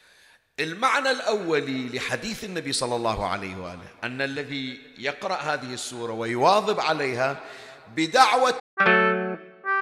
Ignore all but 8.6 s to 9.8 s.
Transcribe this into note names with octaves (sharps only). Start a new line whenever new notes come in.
G3 G4
F#3 A3 A4
G4